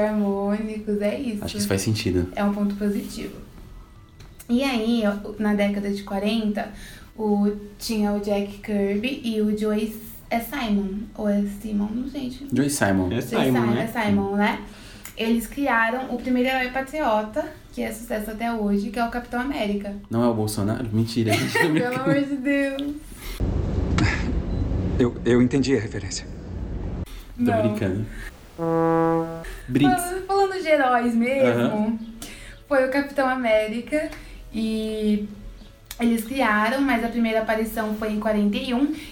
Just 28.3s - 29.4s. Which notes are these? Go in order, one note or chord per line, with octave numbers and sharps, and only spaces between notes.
E3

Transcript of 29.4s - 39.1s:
Brinks. Falando, falando de heróis mesmo, foi o Capitão América e eles criaram, mas a primeira aparição foi em 41